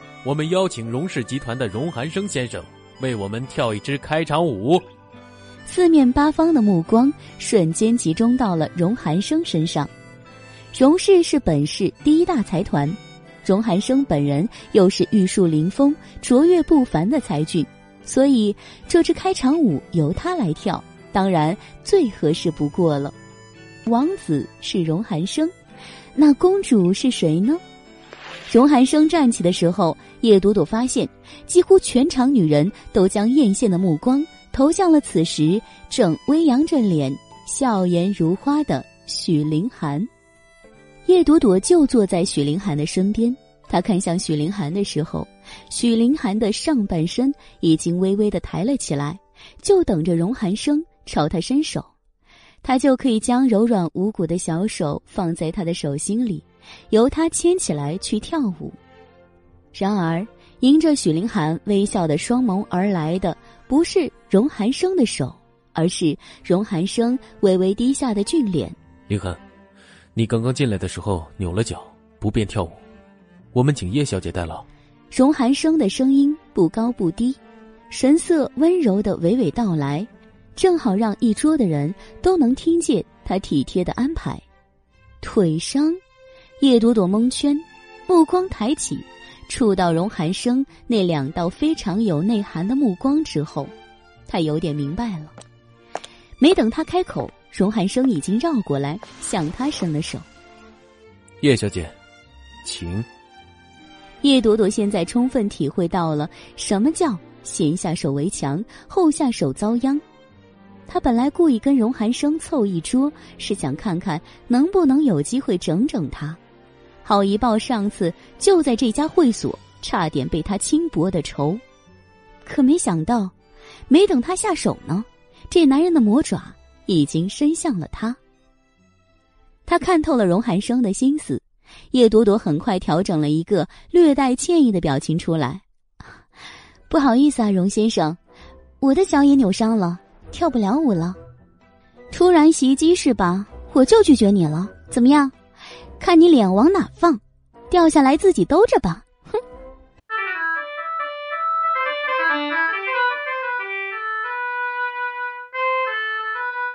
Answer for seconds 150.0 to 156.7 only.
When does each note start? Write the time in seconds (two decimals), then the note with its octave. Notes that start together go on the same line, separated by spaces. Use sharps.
150.10 A4
150.18 G4
150.26 F#4
150.34 E4
150.56 D5
150.77 E5
150.99 D5
151.31 E5
151.64 E5
151.75 C5
151.85 D5
152.03 D5
152.07 C5
152.18 E4
152.29 D4
152.51 E4
152.68 A4
152.72 G4
152.87 C5
152.94 B4
153.10 D5
153.26 C5
153.43 B4
153.59 G4
153.92 A4
154.24 B4
155.54 C5
155.86 A4
156.19 A4
156.35 B4
156.51 B4